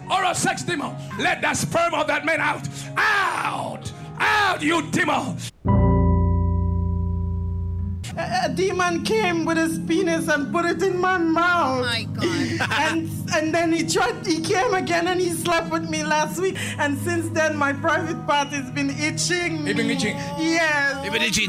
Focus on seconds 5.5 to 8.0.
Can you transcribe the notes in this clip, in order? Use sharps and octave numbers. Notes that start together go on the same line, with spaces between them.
A#1 F2 G3 B5